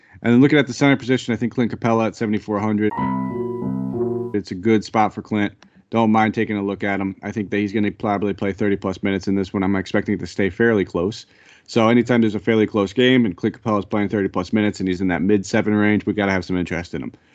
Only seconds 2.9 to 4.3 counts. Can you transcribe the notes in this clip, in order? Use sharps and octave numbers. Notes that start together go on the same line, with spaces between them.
A#5
C2 B5
A#2 F#3
C2
A#2 F#3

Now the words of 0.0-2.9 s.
And then looking at the center position, I think Clint Capela at 7,400.